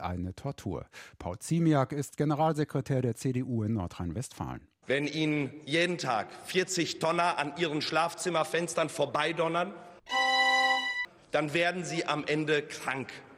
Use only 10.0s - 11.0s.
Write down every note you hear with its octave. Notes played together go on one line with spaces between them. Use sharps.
C4 B5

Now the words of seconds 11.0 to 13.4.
dann werden Sie am Ende krank.